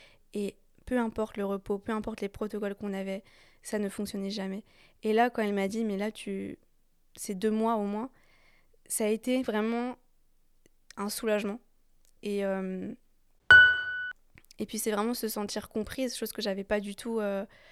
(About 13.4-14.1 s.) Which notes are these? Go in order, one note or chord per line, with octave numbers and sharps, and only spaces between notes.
F#6